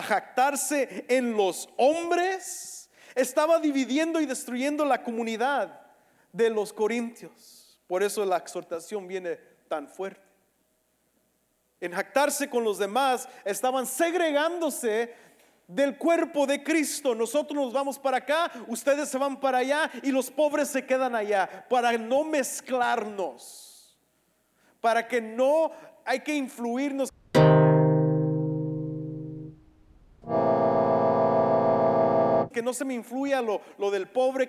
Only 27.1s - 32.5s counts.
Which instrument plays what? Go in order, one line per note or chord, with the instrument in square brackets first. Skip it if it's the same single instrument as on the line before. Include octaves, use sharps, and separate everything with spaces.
[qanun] C3 D#3
[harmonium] A2 C3 E3 A#3